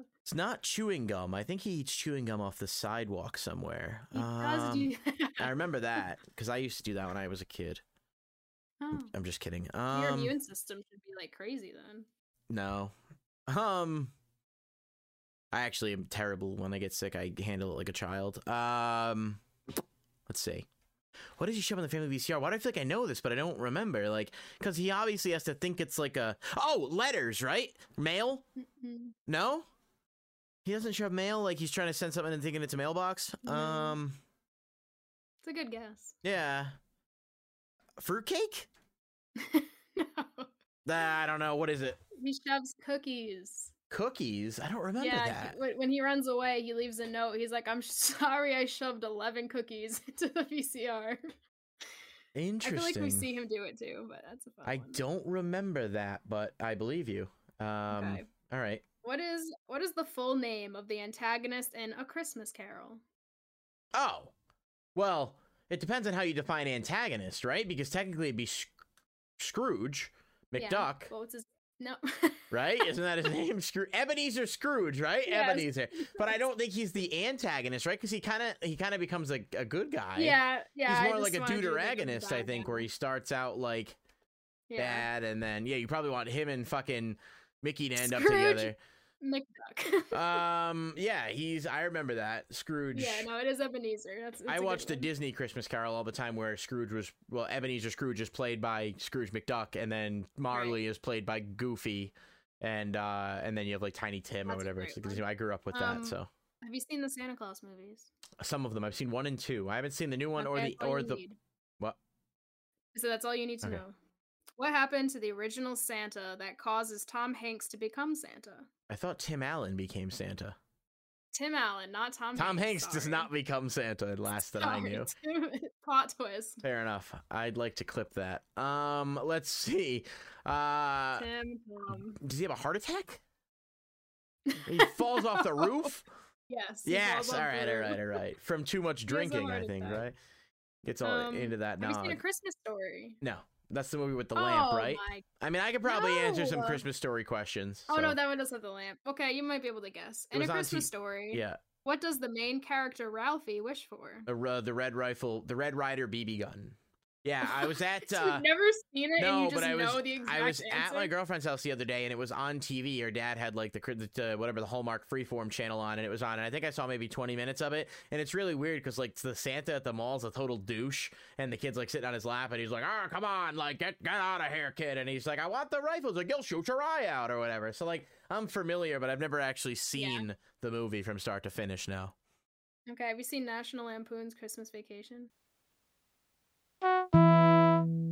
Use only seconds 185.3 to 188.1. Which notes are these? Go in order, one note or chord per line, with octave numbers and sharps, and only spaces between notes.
F#4
E3 E4